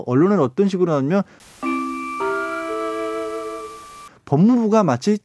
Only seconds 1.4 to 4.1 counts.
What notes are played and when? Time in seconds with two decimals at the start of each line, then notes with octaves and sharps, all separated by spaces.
1.63 C4 E4 D6 D7
2.20 E4 G4 A#5 F6
2.68 A4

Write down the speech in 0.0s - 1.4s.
언론은 어떤 식으로 하면